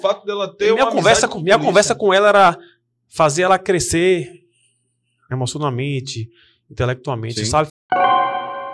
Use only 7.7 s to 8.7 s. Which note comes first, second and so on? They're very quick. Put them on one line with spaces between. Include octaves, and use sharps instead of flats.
F#5 C#5 G5 C6